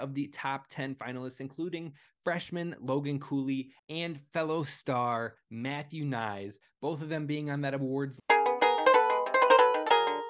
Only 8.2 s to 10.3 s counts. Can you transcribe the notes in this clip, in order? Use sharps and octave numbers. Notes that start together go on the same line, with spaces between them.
C#3 G#4 A#4
B3
B3 G#4 A#4
D#3
C5
B3 A4 B4
G#3
C3
C5
C3 B4
A#4 C5
F#3 A4 B4
D#3
A4
F#3 G#4 A#4
D3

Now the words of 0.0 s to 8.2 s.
of the top 10 finalists, including freshman Logan Cooley and fellow star Matthew Knies, both of them being on that awards